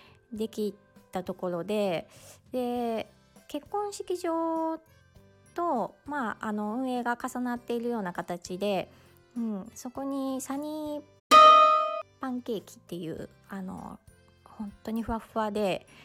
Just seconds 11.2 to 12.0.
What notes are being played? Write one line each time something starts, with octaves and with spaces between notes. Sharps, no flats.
D#5 E5